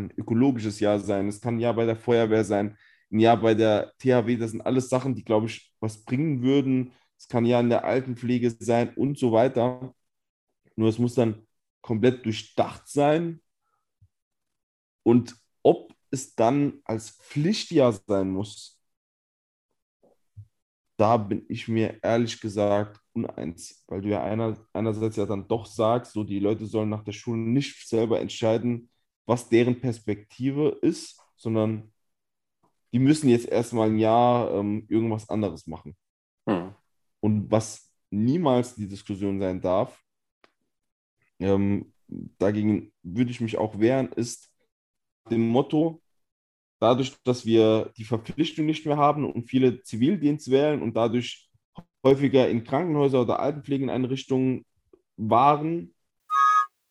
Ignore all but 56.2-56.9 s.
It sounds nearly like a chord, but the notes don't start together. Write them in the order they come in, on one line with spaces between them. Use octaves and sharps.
D#6 C#6 G#6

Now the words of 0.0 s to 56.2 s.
ein ökologisches Jahr sein, es kann ein Jahr bei der Feuerwehr sein, ein Jahr bei der THW, das sind alles Sachen, die, glaube ich, was bringen würden. Es kann Jahr in der Altenpflege sein und so weiter. Nur es muss dann komplett durchdacht sein. Und ob es dann als Pflichtjahr sein muss, da bin ich mir ehrlich gesagt uneins, weil du ja einer, einerseits ja dann doch sagst, so die Leute sollen nach der Schule nicht selber entscheiden, was deren Perspektive ist, sondern die müssen jetzt erstmal ein Jahr ähm, irgendwas anderes machen. Hm. Und was niemals die Diskussion sein darf, ähm, dagegen würde ich mich auch wehren, ist dem Motto, dadurch, dass wir die Verpflichtung nicht mehr haben und viele Zivildienst wählen und dadurch häufiger in Krankenhäuser oder Altenpflegeneinrichtungen waren